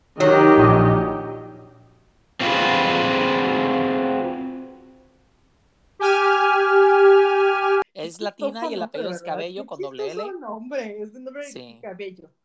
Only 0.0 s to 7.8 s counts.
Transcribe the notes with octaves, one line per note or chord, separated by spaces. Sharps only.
D#3 F#3 G4 D#5
A#1 D#6
C4 F4 F#4 G#4 B4
G4 G#5 F6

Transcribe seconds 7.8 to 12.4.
Es latina y el apellido es cabello con doble L. Es un nombre, es un nombre de cabello.